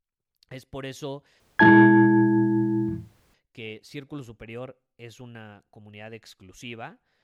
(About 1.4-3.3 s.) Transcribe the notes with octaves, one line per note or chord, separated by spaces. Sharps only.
B2 G#3 E4 A5 G#6